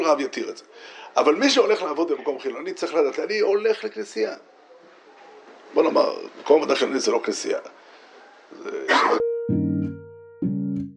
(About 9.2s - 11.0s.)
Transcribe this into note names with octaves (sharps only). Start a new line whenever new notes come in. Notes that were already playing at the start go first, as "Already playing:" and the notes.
Already playing: A#4
G2 D#3 A#3 C#4
C#3 G3 C#4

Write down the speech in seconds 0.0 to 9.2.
רב יתיר את זה. אבל מי שהולך לעבוד במקום חילוני צריך לדעת, אני הולך לכנסייה. בוא נאמר, מקום עבודה חילוני זה לא כנסייה, זה, זה